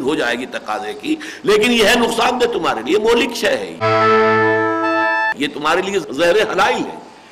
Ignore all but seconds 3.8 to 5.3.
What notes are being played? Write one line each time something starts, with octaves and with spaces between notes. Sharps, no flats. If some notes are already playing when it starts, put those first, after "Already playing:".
Already playing: A2 E5
A4
E4
A5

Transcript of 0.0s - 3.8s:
ہو جائے گی تقاضے کی، لیکن یہ ہے نقصان دہ تمہارے لیے مولک شے ہے،